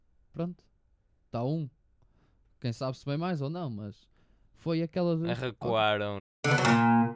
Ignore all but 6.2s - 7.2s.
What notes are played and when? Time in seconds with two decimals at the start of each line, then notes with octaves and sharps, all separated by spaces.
6.44 D3
6.51 B3
6.58 F#3
6.65 A#2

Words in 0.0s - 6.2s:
Pronto. Está um. Quem sabe se bem mais ou não, mas foi aquela de. Recuaram oh.